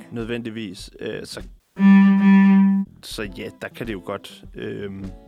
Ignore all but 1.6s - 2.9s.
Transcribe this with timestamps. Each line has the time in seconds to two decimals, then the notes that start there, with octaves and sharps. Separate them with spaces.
1.78 G3
2.19 G3